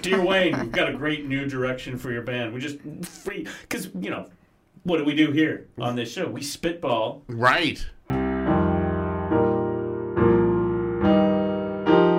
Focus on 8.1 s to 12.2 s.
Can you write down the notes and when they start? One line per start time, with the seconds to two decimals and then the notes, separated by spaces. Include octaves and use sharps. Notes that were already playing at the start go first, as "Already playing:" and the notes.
Already playing: C2 C3 G3 C4
8.46 F2 D#3 G3
9.31 A#2 G3 D#4 A#4
10.16 C2 A#2 F3 A#3
11.01 G2 D#3 G3 D#4
11.86 F3 D#4 G4 A#4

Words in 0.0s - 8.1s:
Dear Wayne, we've got a great new direction for your band. We just free because you know what do we do here on this show? We spitball. Right.